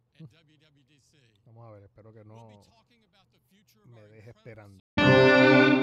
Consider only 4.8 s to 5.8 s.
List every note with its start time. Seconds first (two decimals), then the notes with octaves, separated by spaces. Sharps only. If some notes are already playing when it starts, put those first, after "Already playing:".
4.98 C3 D4